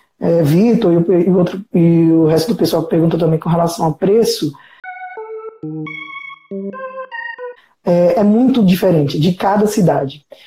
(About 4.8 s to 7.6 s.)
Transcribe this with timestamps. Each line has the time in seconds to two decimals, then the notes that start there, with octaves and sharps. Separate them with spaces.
4.84 F#5
5.17 A4
5.63 D#3
5.87 C#6
6.51 G3
6.73 C5
7.12 A#5
7.38 B4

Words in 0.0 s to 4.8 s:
é, Vitor e, e, outro, e o resto do pessoal que perguntou também com relação ao preço,